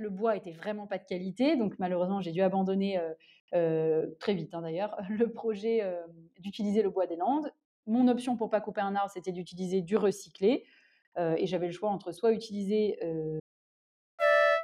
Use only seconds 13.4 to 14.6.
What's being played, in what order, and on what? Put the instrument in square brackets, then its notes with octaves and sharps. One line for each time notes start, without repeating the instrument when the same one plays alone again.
[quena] D5 [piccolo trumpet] E5